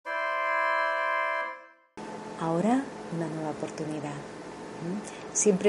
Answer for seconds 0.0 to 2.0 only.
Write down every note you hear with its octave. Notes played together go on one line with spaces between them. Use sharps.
E4 C5 D5 C6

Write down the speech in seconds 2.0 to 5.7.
ahora una nueva oportunidad. Siempre